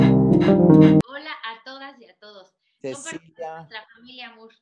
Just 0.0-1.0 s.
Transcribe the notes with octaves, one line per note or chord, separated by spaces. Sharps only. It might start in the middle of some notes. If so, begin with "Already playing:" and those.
Already playing: C2 C3 D#3 G3
G2 F3 D#4
G3
F3
G2 D#3 G3 C4 D#4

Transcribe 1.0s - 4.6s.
hola a todas y a todos. Cecilia. La familia Moore.